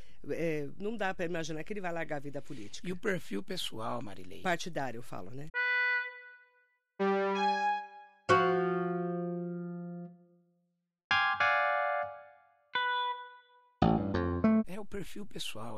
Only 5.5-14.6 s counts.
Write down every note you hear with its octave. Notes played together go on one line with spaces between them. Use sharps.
B4
G3
G#5
F3 F#4
G5 G#5 C6 D6 F6 G#6
D5 F5 F#5 G#5
B4
A1
G2
F2
A3